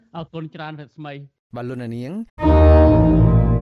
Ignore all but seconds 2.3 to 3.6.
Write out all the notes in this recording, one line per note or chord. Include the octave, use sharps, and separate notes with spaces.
D#2 D#4
A1 A2
A#2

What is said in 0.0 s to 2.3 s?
អរគុណច្រើនរស្មីបាទលោកនាង